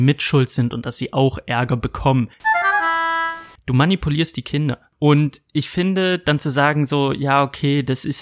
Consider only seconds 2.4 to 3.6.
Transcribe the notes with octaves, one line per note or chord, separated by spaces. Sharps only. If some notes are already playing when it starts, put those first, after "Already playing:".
A5
F5
G4
G#5
E4